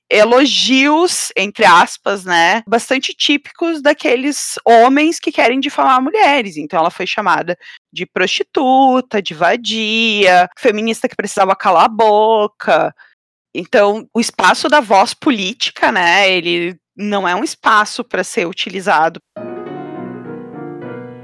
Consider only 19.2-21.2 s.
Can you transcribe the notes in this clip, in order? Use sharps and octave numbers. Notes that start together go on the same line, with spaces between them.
A#2 G#3 B3 D#5
F#4
G#4
D3 F#3 B3 F#4
F4
D#4
B2 F#3 B3 F4
F#4
G#4
D#3 G#3 B3 A#4
D3 F3 A#3
B2 A#3 B4